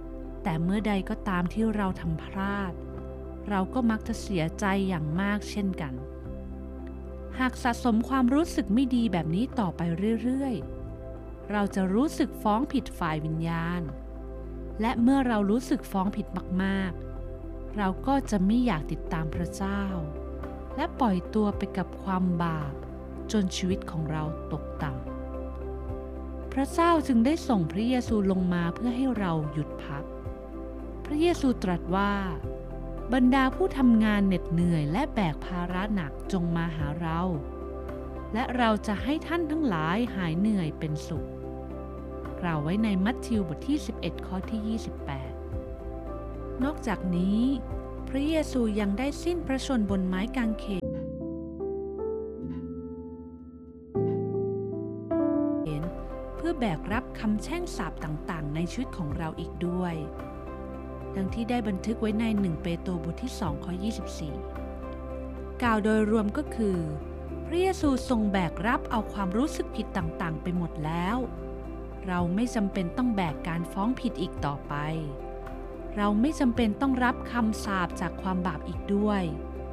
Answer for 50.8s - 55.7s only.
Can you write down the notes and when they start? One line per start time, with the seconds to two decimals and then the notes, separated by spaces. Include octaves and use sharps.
50.81 D2 C3 E3 C5
51.20 E4
51.60 G4
51.98 A4
52.38 E2 E3 C4
53.94 A2 E3 G3 C4 G4
54.34 G4
54.72 E4
55.11 E4
55.19 D4
55.34 D4